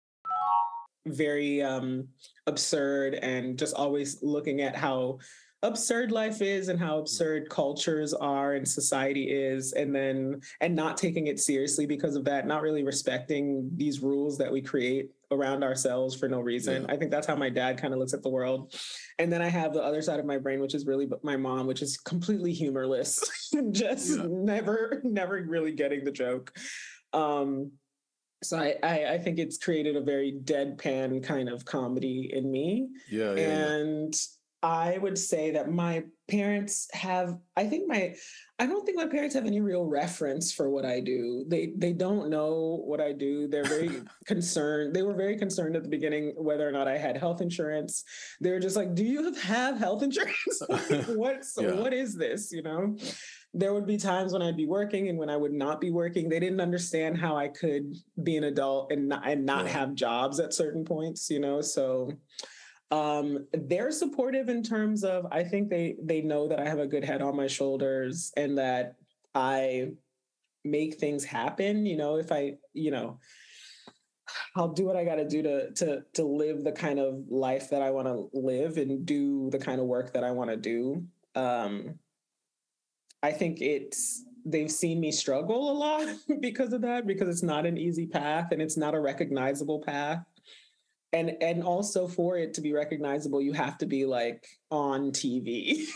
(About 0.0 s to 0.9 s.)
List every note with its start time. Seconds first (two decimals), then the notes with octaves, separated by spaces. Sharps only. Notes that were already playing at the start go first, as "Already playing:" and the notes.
0.25 E6
0.30 F#5
0.36 G#5
0.41 C#6
0.47 A#5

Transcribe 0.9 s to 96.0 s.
very um, absurd and just always looking at how absurd life is and how absurd cultures are and society is and then and not taking it seriously because of that not really respecting these rules that we create around ourselves for no reason. Yeah. i think that's how my dad kind of looks at the world. And then i have the other side of my brain which is really my mom which is completely humorless just yeah. never never really getting the joke. Um so I, I, I think it's created a very deadpan kind of comedy in me. Yeah, yeah. And I would say that my parents have I think my I don't think my parents have any real reference for what I do. They they don't know what I do. They're very concerned. They were very concerned at the beginning whether or not I had health insurance. They were just like, "Do you have health insurance? What's yeah. what is this?" You know. There would be times when I'd be working and when I would not be working. They didn't understand how I could be an adult and not, and not yeah. have jobs at certain points. You know, so um, they're supportive in terms of I think they they know that I have a good head on my shoulders and that I make things happen. You know, if I, you know, I'll do what I got to do to to to live the kind of life that I want to live and do the kind of work that I want to do. Um, I think it's they've seen me struggle a lot because of that because it's not an easy path and it's not a recognizable path and and also for it to be recognizable you have to be like on tv